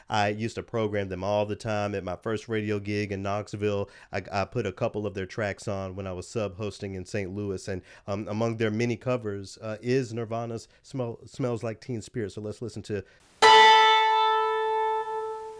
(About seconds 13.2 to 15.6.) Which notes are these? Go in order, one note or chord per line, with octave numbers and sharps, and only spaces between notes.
A4 B5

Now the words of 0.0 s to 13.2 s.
I used to program them all the time at my first radio gig in Knoxville. I, I put a couple of their tracks on when I was sub hosting in St. Louis, and um, among their many covers uh, is "Smells Like Teen Spirit." So let's listen to